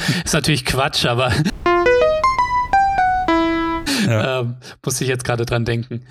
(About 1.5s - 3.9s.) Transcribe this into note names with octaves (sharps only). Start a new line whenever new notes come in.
F4
B4
D#5
C6
B5
G5
F#5
E4